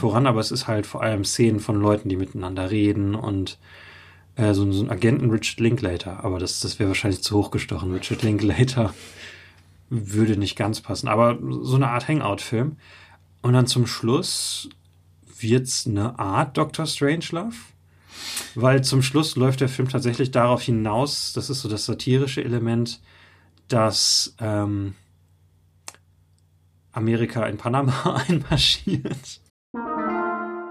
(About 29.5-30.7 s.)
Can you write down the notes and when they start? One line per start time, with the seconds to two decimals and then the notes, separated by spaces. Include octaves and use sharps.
29.74 A#3
29.85 D#4
29.96 A3
30.07 F4